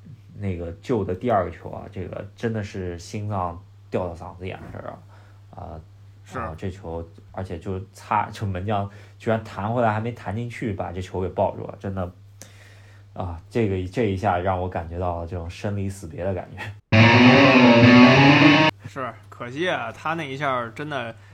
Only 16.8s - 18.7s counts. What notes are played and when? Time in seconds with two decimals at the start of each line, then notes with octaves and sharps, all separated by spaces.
16.93 A2
17.00 A#2
17.13 B2
17.25 C3
17.35 C#3
17.44 C3
17.54 B2
17.64 A#2
17.83 B2
18.03 C3
18.15 C#3
18.29 D3
18.41 D#3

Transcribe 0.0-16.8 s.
那个救的第二个球啊，这个真的是心脏掉到嗓子眼这儿啊，啊。是啊，这球，而且就擦，就门将居然弹回来还没弹进去，把这球给抱住了，真的，啊，这个这一下让我感觉到了这种生离死别的感觉。